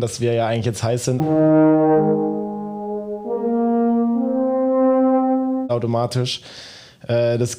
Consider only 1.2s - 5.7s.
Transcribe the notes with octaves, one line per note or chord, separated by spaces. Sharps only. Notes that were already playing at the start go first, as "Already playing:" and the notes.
Already playing: D#3
G#3
A#3
C4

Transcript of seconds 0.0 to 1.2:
dass wir ja eigentlich jetzt heiß sind